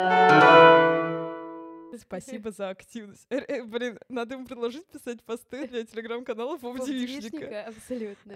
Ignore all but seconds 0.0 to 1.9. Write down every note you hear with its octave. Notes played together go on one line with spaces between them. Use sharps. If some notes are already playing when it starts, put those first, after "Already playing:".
Already playing: F#3
A4
D#3
E3 B4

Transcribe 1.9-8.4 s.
Спасибо за активность. Э, э, блин, надо ему предложить писать посты для телеграм-канала. Поп-девичника, абсолютно.